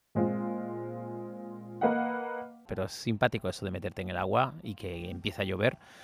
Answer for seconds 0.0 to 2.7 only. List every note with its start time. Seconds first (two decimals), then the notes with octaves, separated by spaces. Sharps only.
0.15 A#2 G#3 C4 F4
1.81 A#3 B4 D#5 F5 F#5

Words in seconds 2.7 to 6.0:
Pero es simpático eso de meterte en el agua y que empiece a llover